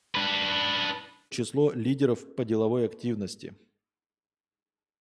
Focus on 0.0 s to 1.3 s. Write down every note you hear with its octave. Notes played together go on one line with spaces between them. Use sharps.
D4 B4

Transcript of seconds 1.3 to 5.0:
в число лидеров по деловой активности–